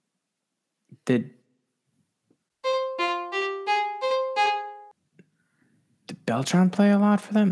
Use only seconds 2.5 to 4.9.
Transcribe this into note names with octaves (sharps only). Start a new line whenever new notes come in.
C5
F4
G4
G#4
C5
G#4